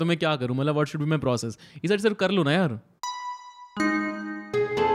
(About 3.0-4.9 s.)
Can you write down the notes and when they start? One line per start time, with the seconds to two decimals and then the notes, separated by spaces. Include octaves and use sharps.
3.03 B5
3.77 G#3 D#4
4.54 G#4
4.77 F2 G#4 A4